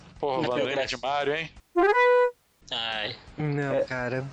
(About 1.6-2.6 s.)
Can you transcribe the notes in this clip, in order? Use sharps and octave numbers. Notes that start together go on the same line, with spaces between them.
F4
G4
G#4
B4